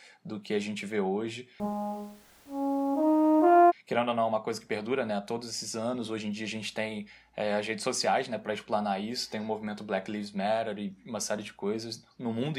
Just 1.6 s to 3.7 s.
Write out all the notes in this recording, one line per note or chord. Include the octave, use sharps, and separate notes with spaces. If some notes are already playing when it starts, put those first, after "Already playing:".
Already playing: G#3
C#4
D#4
F4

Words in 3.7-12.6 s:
Querendo ou não, é uma coisa que perdura, né? Todos esses anos, hoje em dia a gente tem é, as redes sociais, né, para explanar isso, tem o movimento Black Lives Matter e uma série de coisas no mundo